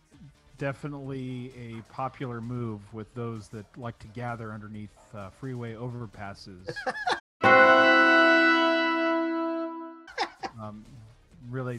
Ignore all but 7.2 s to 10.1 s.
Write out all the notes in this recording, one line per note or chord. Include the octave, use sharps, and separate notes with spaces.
C4 E4 F#4 C5 E5 F#5